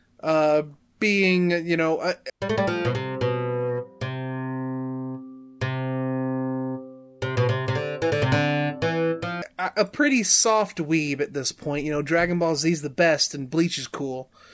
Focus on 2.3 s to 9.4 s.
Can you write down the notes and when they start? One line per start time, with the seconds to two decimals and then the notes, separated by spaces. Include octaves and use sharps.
2.42 G3
2.49 A3
2.58 G3
2.67 F3
2.85 B2
2.95 C3
3.21 B2
4.01 C3
5.61 C3
7.22 C3
7.37 B2
7.49 C3
7.68 C3
7.75 D3
8.02 E3
8.12 D3
8.22 C3
8.32 D3
8.82 E3
9.22 F3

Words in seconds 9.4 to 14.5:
a pretty soft weeb at this point, you know, Dragon Ball Z's the best and Bleach is cool.